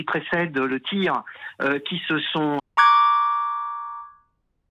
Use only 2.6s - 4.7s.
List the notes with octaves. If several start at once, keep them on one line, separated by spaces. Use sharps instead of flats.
A#5 C#6 D6 F#6 G#6